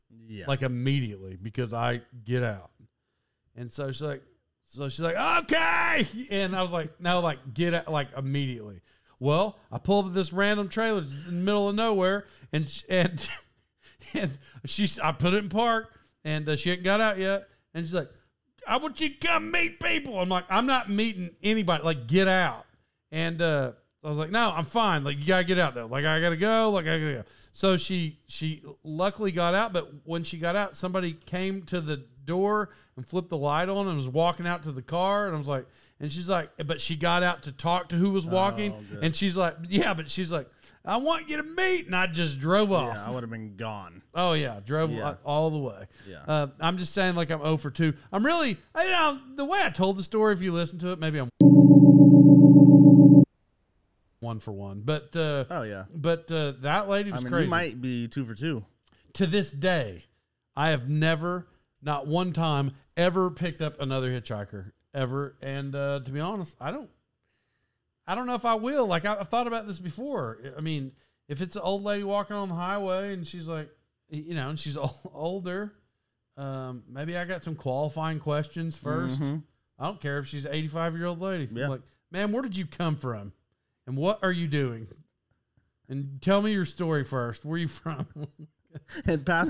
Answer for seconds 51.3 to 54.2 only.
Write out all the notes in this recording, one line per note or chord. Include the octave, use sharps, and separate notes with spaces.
C3 D#3 F#3 C#4 D4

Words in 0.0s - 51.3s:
Yeah. like immediately because I get out. And so she's like, so she's like, okay. And I was like, no, like get out, like immediately. Well, I pull up this random trailer in the middle of nowhere, and sh- and and she's I put it in park, and uh, she hadn't got out yet, and she's like, I want you to come meet people. I'm like, I'm not meeting anybody. Like, get out. And uh, I was like, no, I'm fine. Like, you gotta get out though. Like, I gotta go. Like, I gotta go. So she she luckily got out, but when she got out, somebody came to the door and flipped the light on and was walking out to the car. And I was like, and she's like, but she got out to talk to who was walking. Oh, and she's like, yeah, but she's like, I want you to meet. And I just drove off. yeah, I would have been gone. Oh yeah, drove Yeah. all the way. Yeah. Uh, I'm just saying, like I'm 0 for two. I'm really, I, you know, the way I told the story. If you listen to it, maybe I'm